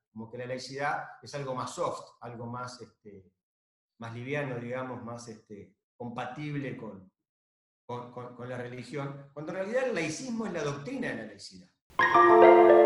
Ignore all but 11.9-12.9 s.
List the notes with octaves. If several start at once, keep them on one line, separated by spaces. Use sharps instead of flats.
A#5 C6 G#6 A#6
F4 A#5 D6
A3
C5 E5 F5
D5